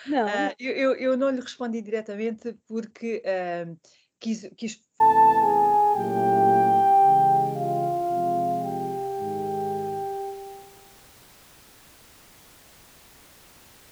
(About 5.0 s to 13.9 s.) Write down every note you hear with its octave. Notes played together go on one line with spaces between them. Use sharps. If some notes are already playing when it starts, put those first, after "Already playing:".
Already playing: E2 C3 E3 A3 A4 A5
G#4 G#5
A#2 F#3 A3 C#4 E4 G4 G5
C#3 E3 G#3
F4 F5
C3 F3 G#3
G4 G5
G#2 D#3 G#3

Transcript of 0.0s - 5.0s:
Não. Uh, eu, eu, eu, não lhe respondi diretamente porque uh, quis, quis